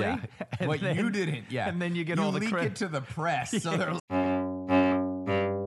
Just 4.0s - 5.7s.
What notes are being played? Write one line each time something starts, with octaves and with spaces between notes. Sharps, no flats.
F#2
F#2
G2